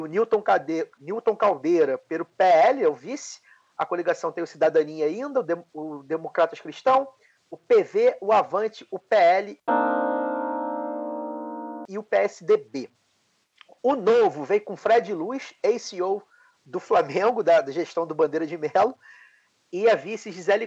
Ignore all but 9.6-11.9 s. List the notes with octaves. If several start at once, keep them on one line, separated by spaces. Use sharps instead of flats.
A#3 C4 D4 D#4